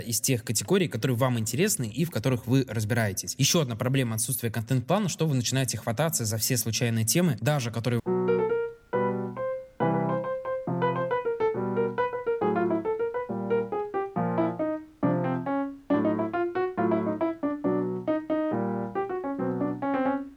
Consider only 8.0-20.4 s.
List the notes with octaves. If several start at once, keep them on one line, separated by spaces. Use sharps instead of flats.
B2 F#3
A#4
A4
A#4
B2 G3 B4
C5
C3 E3 G3 B4
B4
C5
C5
C5
C3 F3
B4
C5
B4
A#4
A4
B2 G3
A#4
B4
B4
A#4
A2 F#3 G#4
F4
E4
A4
A#4
B4
A#2 G3
A#4
G#4
G4
A#2 F3
E4
D#4
C3 F3 D4
C4
C#4
A2 F#3 D4
D#4
E4
F4
F#4
A2 F#3 F4
E4
D#4
E4
D4
B2 F#3 D4
D#4
D#4
A#2 G3
G4
F#4
C#4
B2 F#3 C4
D4
C#4
C4
C#4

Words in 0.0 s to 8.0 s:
из тех категорий, которые вам интересны и в которых вы разбираетесь. Еще одна проблема отсутствия контент-плана, что вы начинаете хвататься за все случайные темы, даже которые